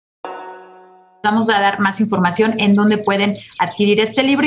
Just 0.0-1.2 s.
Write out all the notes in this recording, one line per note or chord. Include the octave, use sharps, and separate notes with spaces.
F#3